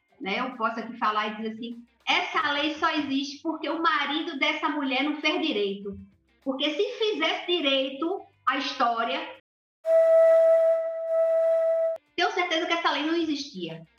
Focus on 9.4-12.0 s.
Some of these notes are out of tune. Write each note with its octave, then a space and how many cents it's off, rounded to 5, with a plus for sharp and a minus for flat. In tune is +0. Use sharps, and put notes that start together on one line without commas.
E5 -15
E5 -15